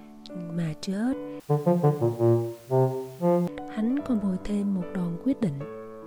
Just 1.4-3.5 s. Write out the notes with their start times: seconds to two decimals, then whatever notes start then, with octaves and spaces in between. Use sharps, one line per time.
1.50 D3
1.66 F3
1.83 D3
2.01 A#2
2.18 A#2
2.70 C3
3.21 F3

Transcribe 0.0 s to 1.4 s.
Mà chưa hết